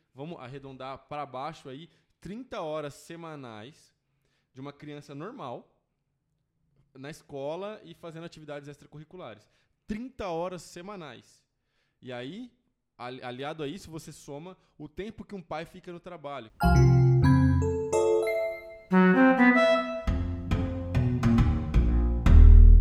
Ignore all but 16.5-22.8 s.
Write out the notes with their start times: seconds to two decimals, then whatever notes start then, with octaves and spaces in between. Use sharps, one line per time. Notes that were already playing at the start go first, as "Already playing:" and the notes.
16.60 C2 F3 F5 G#5 F6
16.75 C3 F4
17.22 F2 C#3 C4 B5 G#6
17.62 A4
17.93 F4 A4 C#5 D#5
18.23 E5 C7
18.91 F#3
19.15 C4
19.37 B3
19.55 E5
20.07 F2
20.51 F2
20.95 B2
21.23 A#2
21.38 D#2
21.74 A#1
22.26 D#1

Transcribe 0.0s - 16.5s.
Vamos arredondar para baixo aí, 30 horas semanais de uma criança normal na escola e fazendo atividades extracurriculares. 30 horas semanais. E aí, aliado a isso, você soma o tempo que um pai fica no trabalho.